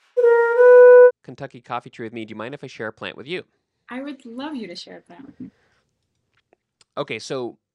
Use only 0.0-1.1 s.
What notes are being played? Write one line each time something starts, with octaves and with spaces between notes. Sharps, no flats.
B4
A#4
B4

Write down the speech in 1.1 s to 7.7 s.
Kentucky coffee tree with me. Do you mind if I share a plant with you? I would love you to share that with me. Okay, so